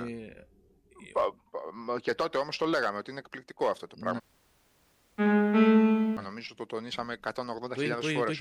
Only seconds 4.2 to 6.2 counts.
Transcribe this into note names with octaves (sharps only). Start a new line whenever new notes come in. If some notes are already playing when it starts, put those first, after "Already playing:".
G#3
A3